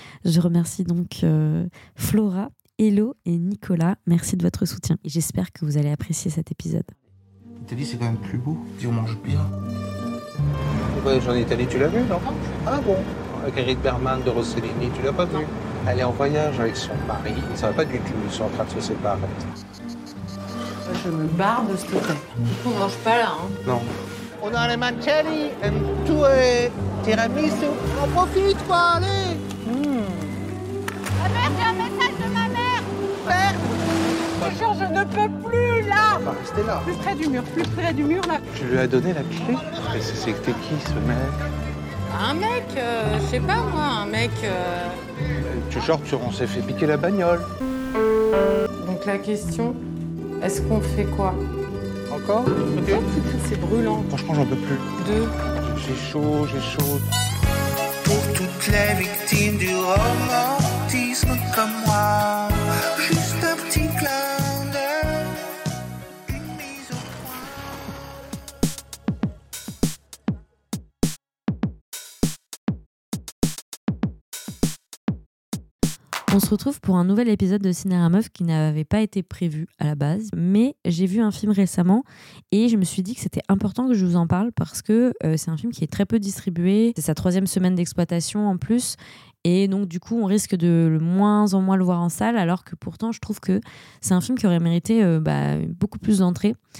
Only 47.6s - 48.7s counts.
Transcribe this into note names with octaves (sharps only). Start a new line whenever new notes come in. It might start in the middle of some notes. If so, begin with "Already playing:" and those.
Already playing: C4
A3
G3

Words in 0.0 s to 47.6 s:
Je remercie donc euh, Flora, Hello et Nicolas. Merci de votre soutien et j'espère que vous allez apprécier cet épisode. L'Italie, c'est quand même plus beau. Dis, on mange bien. Voyage en Italie, tu l'as vu, non? Ah bon? Avec Eric Berman de Rossellini, tu l'as pas vu? Elle est en voyage avec son mari. Ça va pas du tout, ils sont en train de se séparer. Je me barre de ce côté. On mange pas là. Hein. Non. On a les mancelli, et tout est tiramisu. On profite, quoi, allez Ma mère, j'ai un message de ma mère Père Je jure, je ne peux plus là. On va rester là. Plus près du mur, plus près du mur là. Tu lui as donné la clé t'es qui, ce mec Un mec, euh, je sais pas moi, un mec. euh, Tu genre, tu, on s'est fait piquer la bagnole.